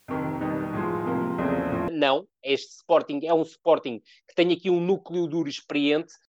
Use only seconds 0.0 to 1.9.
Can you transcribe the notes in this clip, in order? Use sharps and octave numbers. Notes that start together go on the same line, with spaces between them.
F2 C3 D#3
B2 G3 B3 D#4
A2 F3 G#3
C3 F3 A#3
E2 C#3 F3 A3 C4
A2 F3